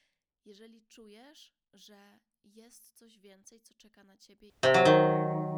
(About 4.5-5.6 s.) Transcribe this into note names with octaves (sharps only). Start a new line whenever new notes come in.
C3
F#3
D#3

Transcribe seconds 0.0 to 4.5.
Jeżeli czujesz, że jest coś więcej, co czeka na ciebie